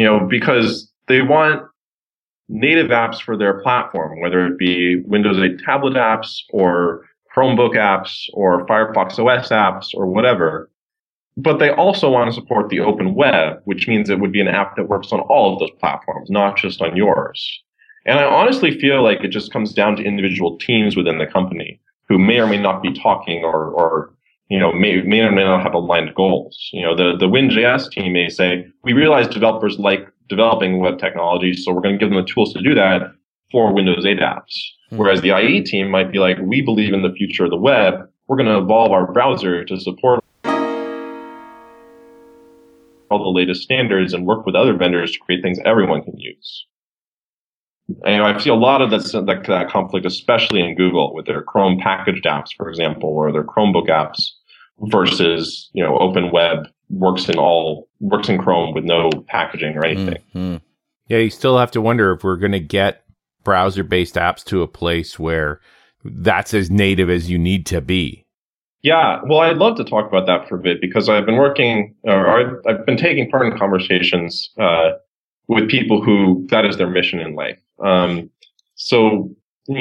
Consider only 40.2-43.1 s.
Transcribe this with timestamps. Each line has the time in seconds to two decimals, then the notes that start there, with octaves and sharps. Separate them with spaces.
40.44 A#3 C#4 E4 D#5